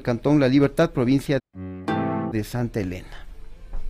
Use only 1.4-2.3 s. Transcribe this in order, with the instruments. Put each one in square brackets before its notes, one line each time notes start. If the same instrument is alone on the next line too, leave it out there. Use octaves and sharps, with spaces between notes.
[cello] F#2
[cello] G#2 C3 [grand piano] E3 [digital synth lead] A3 [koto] G4